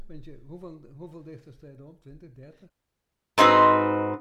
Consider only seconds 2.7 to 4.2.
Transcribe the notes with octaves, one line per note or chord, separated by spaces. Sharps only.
G#2 C4 D#4 F#4 B4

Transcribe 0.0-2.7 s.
Want je, hoeveel, hoeveel dichters treden op? 20, 30?